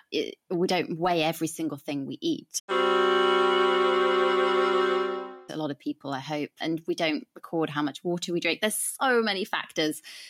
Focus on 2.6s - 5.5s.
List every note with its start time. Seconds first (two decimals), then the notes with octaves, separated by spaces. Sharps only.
2.70 G3 C4 F#4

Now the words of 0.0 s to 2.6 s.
It, we don't weigh every single thing we eat.